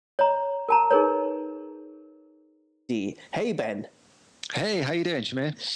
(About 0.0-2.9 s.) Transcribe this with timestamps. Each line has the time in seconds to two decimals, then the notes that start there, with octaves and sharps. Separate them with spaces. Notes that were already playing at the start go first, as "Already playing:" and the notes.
0.19 C#5 D#5 A#5
0.69 A#4 A5 A#5
0.91 D#4 G#4 A#4 B4 C#5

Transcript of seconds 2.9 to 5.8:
Hey, Ben. Hey, how you doing, Shamir?